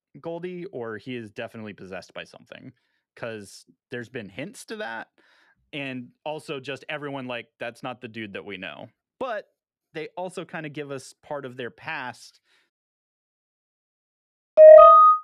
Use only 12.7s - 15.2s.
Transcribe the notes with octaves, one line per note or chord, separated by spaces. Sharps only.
D#5
E5
D#6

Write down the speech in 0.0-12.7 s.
Goldie or he is definitely possessed by something cuz there's been hints to that and also just everyone like that's not the dude that we know. But they also kind of give us part of their past